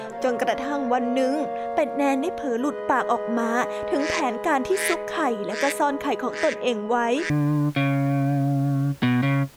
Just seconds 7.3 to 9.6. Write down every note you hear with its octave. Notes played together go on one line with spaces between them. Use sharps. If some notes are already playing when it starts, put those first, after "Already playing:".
Already playing: D3
C#3
B2
C#3